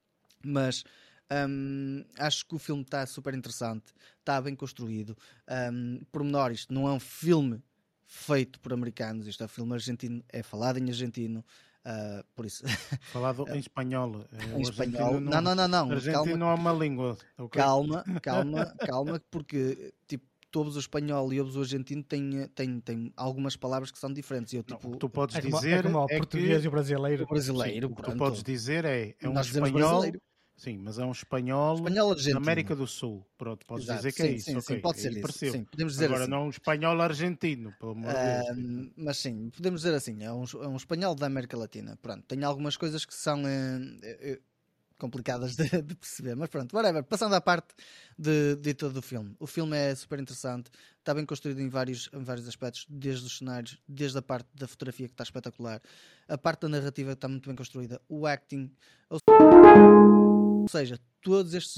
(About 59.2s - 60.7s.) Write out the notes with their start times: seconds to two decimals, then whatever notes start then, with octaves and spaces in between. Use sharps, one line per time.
59.28 A4
59.40 D#4
59.52 F4
59.63 G#4
59.75 G#3